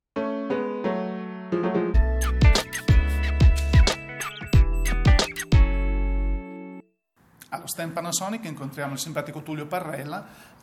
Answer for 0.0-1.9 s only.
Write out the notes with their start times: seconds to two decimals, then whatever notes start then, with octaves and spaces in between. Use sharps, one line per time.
0.16 A3 C#4
0.50 G#3 B3
0.84 F#3 A3
1.52 F3 G#3
1.63 F#3 A3
1.74 F3 G#3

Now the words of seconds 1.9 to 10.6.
Stand Panasonic incontriamo il simpatico Tullio Parrella,